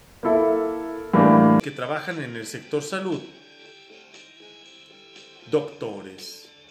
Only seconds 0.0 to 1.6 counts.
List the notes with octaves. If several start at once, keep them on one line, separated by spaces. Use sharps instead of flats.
A#3 E4 A4 E5
A2 E3 G3 A#3 D4